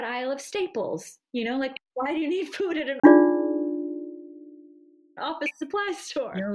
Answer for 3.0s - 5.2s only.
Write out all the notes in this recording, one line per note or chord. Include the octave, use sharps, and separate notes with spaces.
D4 D#4 F4 G#4 D5